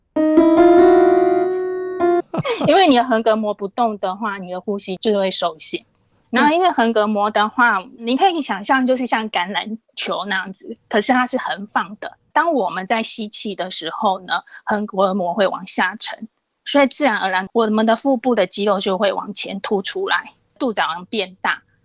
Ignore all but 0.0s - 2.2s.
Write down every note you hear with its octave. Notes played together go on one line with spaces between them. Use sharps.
D#4
E4
F4
F#4
F4